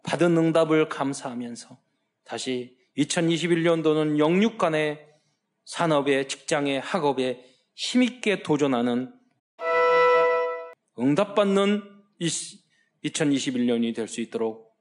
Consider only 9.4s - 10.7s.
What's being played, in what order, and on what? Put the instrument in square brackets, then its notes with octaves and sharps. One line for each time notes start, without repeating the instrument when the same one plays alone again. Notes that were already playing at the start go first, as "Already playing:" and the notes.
[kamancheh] B4 E5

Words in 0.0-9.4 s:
받은 응답을 감사하면서 다시 2021년도는 영육 간의 산업에, 직장에, 학업에 힘있게 도전하는